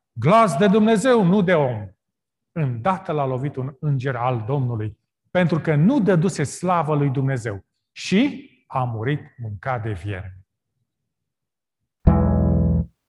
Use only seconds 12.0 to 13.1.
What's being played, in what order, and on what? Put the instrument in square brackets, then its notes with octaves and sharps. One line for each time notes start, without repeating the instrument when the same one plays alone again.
[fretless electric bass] B1 E2 E3 G#3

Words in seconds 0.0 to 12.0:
Glas de Dumnezeu, nu de om. Îndată l-a lovit un înger al Domnului, pentru că nu dăduse slavă lui Dumnezeu și a murit mâncat de viermi.